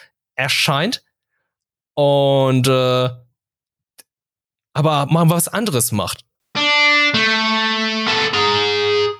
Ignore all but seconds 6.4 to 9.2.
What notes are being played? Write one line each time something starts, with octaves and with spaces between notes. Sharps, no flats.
D4
A3
B3 A4
G#4 A#5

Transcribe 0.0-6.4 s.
erscheint. Und äh, aber mal was anderes macht.